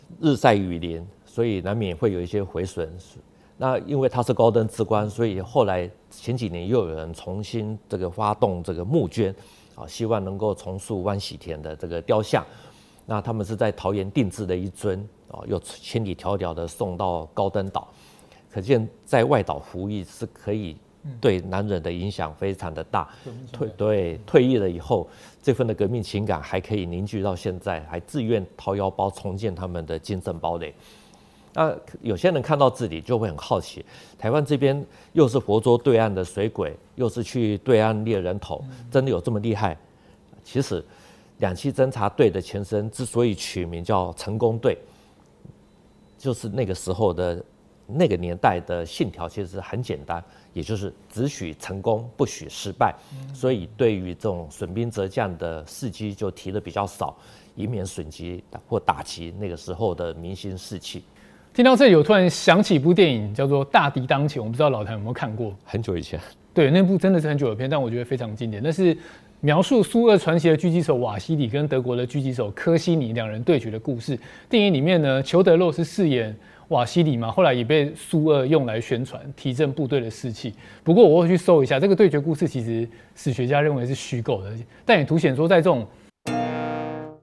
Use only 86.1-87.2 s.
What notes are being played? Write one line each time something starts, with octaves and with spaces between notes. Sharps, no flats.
B1 D#3 E3 F5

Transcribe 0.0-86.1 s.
日晒雨淋，所以难免会有一些毁损。那因为他是高登之官，所以后来前几年又有人重新这个发动这个募捐，啊，希望能够重塑湾喜田的这个雕像。那他们是在桃园定制的一尊，啊，又千里迢迢的送到高登岛，可见在外岛服役是可以对男人的影响非常的大。退对退役了以后，这份的革命情感还可以凝聚到现在，还自愿掏腰包重建他们的精神堡垒。那有些人看到这里就会很好奇，台湾这边又是佛州对岸的水鬼，又是去对岸猎人头，真的有这么厉害？其实，两栖侦察队的前身之所以取名叫成功队，就是那个时候的那个年代的信条其实很简单，也就是只许成功，不许失败。所以对于这种损兵折将的事迹就提的比较少，以免损及或打击那个时候的民心士气。听到这里，我突然想起一部电影，叫做《大敌当前》，我不知道老谭有没有看过？很久以前。对，那部真的是很久的片，但我觉得非常经典。那是描述苏俄传奇的狙击手瓦西里跟德国的狙击手科西尼两人对决的故事。电影里面呢，裘德洛是饰演瓦西里嘛，后来也被苏俄用来宣传，提振部队的士气。不过我会去搜一下，这个对决故事其实史学家认为是虚构的，但也凸显说在这种。